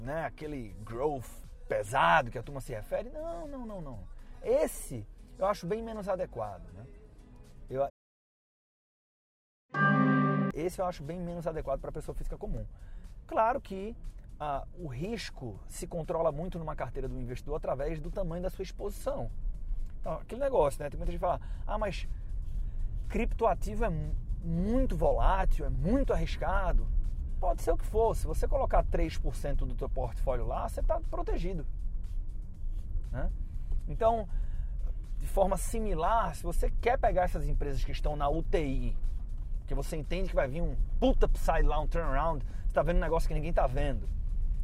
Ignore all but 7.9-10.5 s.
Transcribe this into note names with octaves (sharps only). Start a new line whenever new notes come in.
D3 G3 G#3 C4 G4 C#5 D5